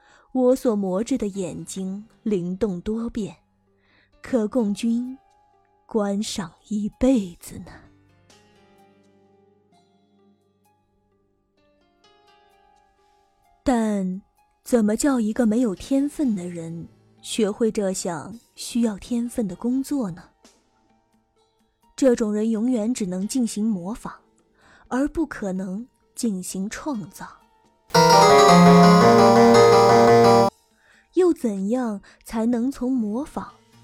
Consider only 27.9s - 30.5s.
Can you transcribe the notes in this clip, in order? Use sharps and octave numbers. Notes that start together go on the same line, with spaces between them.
E3 A#4
G3 A#4
G#4
C#3
G4
F3 G#4
C#3
G#3
A#2
G3
A#2
A#2 G#4
G3
A#2
A#2
G3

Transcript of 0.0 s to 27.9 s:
我所磨制的眼睛灵动多变，可供君。观赏一辈子呢。但怎么叫一个没有天分的人学会这项需要天分的工作呢？这种人永远只能进行模仿，而不可能进行创造。